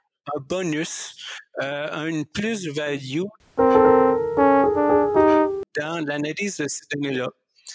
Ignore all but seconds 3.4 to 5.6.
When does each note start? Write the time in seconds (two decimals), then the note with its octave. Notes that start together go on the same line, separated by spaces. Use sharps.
3.59 C4 A#4
3.75 A4
3.85 A#4
4.37 C#4 A4
4.64 G#4
4.76 D4
4.89 G#4
5.16 D#4 G4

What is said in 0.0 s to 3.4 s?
bonus, une plus-value